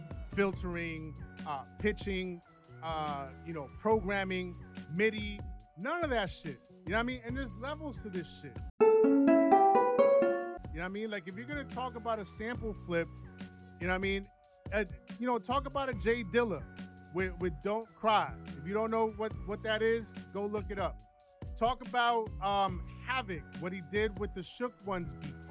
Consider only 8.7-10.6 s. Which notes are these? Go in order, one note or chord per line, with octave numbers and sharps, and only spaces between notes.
A4
C#4
E4
G4
B4
C#5
F4